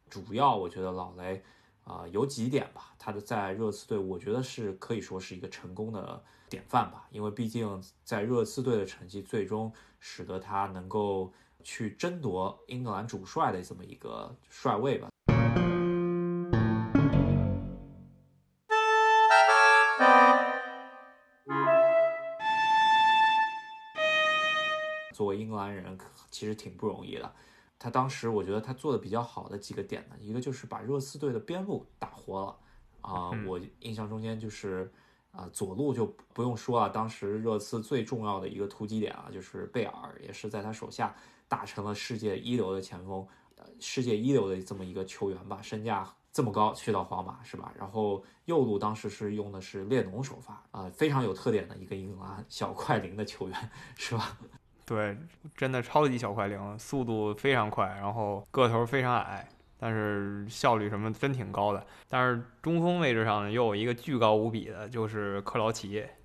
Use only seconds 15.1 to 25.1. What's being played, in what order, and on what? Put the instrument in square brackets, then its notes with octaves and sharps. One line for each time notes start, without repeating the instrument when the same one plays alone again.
[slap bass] A#2 C#3
F3
A2
D3 C#4
F#1
[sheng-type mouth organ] A4 A5
E5 G5 A#5 E6 F6
A4 C#5 D6 E6 F6
B3 C4 D5 D#5 G5
[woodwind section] C#3 C#4 E4 F4 G#4
E5
[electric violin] A5
D#5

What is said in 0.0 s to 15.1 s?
主要我觉得老雷。啊，有几点吧，他的在热刺队，我觉得是可以说是一个成功的典范吧。因为毕竟在热刺队的成绩，最终使得他能够去争夺英格兰主帅的这么一个帅位吧。